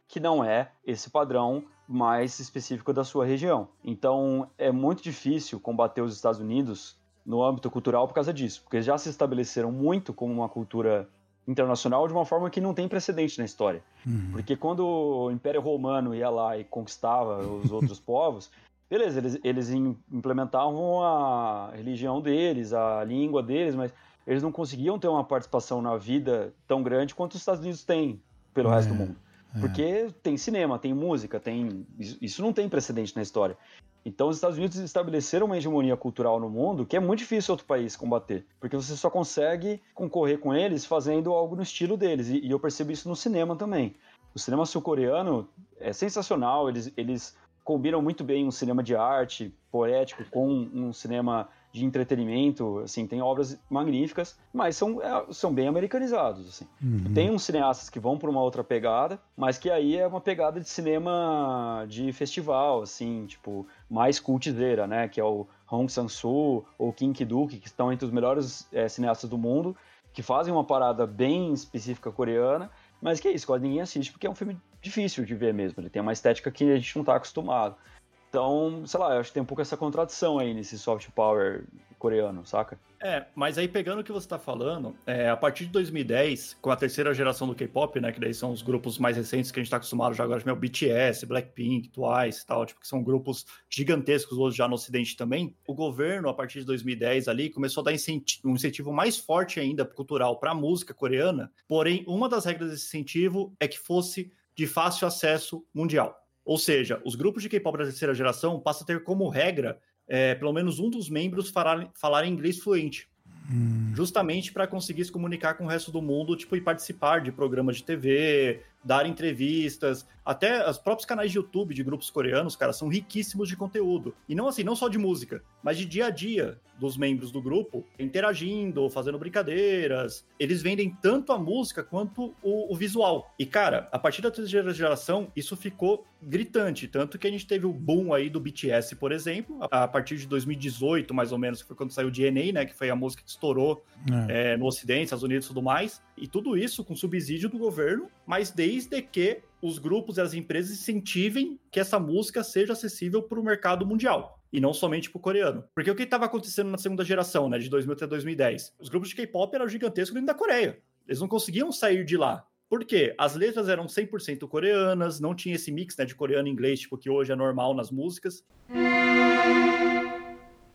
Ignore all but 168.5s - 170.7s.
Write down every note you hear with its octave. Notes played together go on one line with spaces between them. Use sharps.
B3 F4